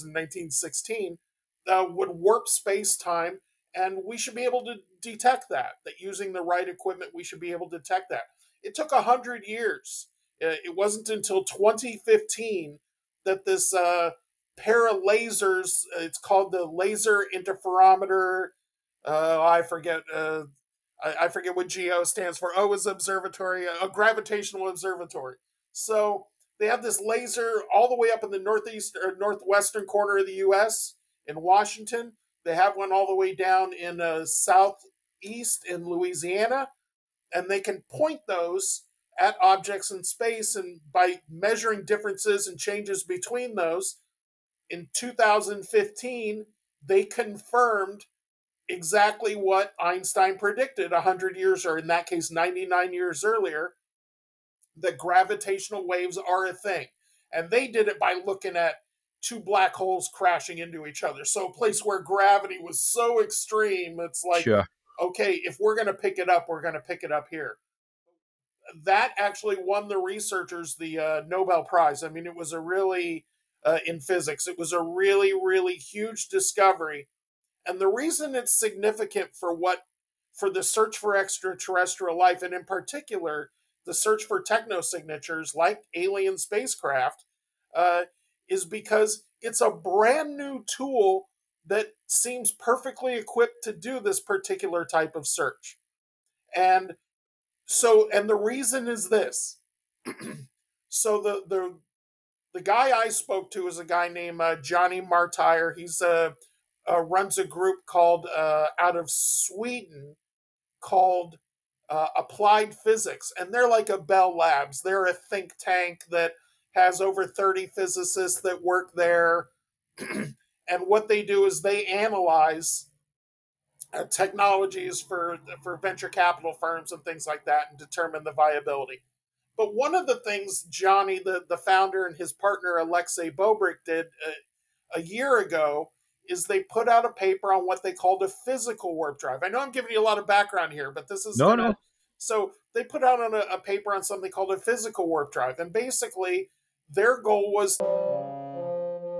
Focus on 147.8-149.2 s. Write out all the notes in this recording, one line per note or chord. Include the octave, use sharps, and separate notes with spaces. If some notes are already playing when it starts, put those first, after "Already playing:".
Already playing: F3 G3
C#3
F3
F3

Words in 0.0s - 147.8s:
in 1916, uh, would warp space time. And we should be able to detect that, that using the right equipment, we should be able to detect that. It took 100 years. Uh, it wasn't until 2015 that this uh, pair of lasers, it's called the Laser Interferometer. Uh, I forget. Uh, I, I, forget what GEO stands for. Oh, is observatory, a gravitational observatory. So they have this laser all the way up in the northeast or northwestern corner of the U.S. in Washington. They have one all the way down in uh, southeast in Louisiana, and they can point those at objects in space. And by measuring differences and changes between those, in 2015 they confirmed exactly what Einstein predicted 100 years, or in that case, 99 years earlier, that gravitational waves are a thing. And they did it by looking at two black holes crashing into each other. So, a place where gravity was so extreme, it's like, sure. okay, if we're going to pick it up, we're going to pick it up here. That actually won the researchers the uh, Nobel Prize. I mean, it was a really, uh, in physics, it was a really, really huge discovery. And the reason it's significant for what, for the search for extraterrestrial life, and in particular, the search for technosignatures like alien spacecraft uh, is because it's a brand new tool that seems perfectly equipped to do this particular type of search. And so, and the reason is this. so the the the guy I spoke to is a guy named uh, Gianni Martire. He's a uh, runs a group called uh, out of Sweden called uh, applied physics, and they're like a Bell Labs. They're a think tank that has over 30 physicists that work there. and what they do is they analyze uh, technologies for for venture capital firms and things like that and determine the viability. But one of the things Gianni, the, the founder, and his partner Alexey Bobrick did uh, a year ago is they put out a paper on what they called a physical warp drive. I know I'm giving you a lot of background here, but this is no, gonna, no. So they put out on a, a paper on something called a physical warp drive, and basically their goal was